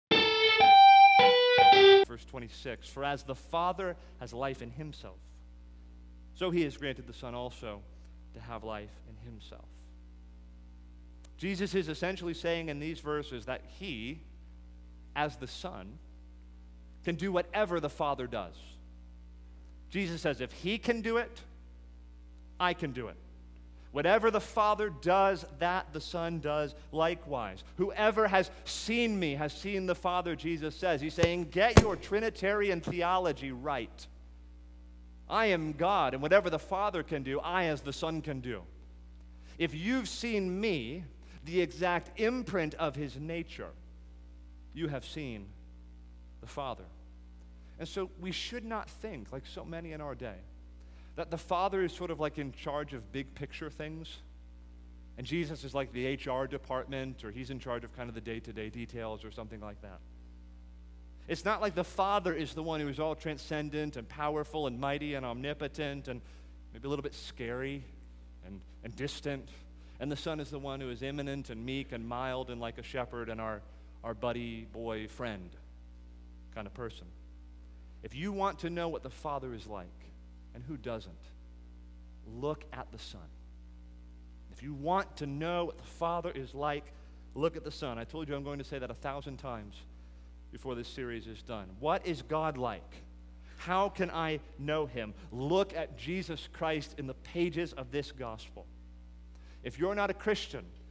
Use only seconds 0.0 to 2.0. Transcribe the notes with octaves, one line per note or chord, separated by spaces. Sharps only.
A4
G5
B4
G5
G4